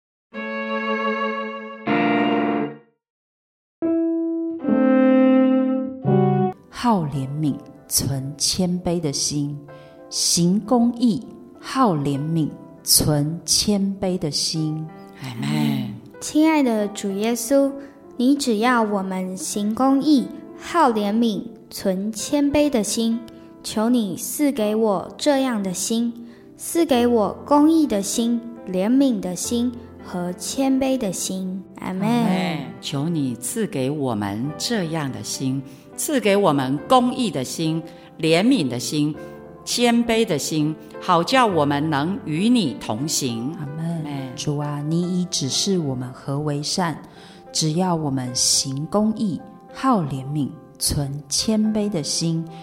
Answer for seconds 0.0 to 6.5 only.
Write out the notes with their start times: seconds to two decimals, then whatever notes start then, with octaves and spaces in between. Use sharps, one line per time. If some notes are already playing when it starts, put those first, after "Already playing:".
0.33 A3 C#5
1.87 D3 A3 F4 A#4
3.82 E4
4.64 A3 C4 D4
6.05 C#3 G3 F#4